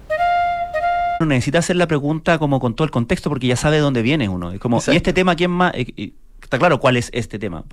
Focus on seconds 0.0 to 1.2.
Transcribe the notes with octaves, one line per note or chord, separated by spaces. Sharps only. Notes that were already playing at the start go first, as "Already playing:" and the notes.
D#5
F5
D#5
F5